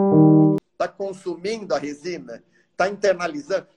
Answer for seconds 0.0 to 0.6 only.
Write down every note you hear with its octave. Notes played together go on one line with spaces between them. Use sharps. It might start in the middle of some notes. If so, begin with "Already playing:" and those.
Already playing: G3
D#3